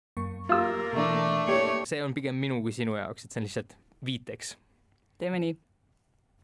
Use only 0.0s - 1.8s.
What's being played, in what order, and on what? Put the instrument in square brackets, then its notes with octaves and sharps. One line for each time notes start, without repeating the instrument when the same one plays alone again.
[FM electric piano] F#2 A#3 C#6
[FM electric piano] F#3 G4 [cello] A#3 [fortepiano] F4 E6
[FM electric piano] B2 E3 [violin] A3 D4
[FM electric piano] A#3 E4 [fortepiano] G4 [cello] C#5